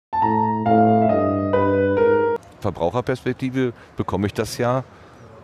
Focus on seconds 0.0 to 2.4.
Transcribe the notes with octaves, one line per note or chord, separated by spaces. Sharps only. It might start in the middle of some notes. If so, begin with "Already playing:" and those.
A5
A2 A#5
A2 F5
E5
G2 D#5
G2 B4
G#2 A#4